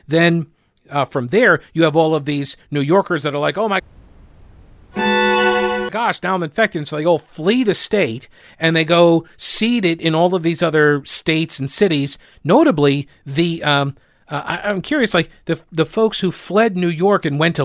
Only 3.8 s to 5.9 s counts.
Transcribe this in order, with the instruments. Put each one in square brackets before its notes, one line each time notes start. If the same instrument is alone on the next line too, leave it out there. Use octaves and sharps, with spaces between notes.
[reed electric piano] G#3 [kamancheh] F#4 B4 [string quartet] A5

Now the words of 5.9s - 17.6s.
gosh, now I'm infected. And so they all flee the state and they go seed it in all of these other states and cities, notably the. Um, uh, I, am curious, like the the folks who fled New York and went to